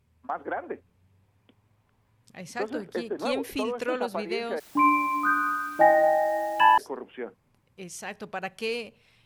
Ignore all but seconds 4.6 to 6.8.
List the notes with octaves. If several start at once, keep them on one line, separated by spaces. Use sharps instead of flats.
D4 C6 D7
D#6 F#6 G6
E4 D#5 G5 G#5 A#6
A5 B5 G#6 A6 E7 F#7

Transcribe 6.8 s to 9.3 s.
De corrupción. Exacto, ¿para qué?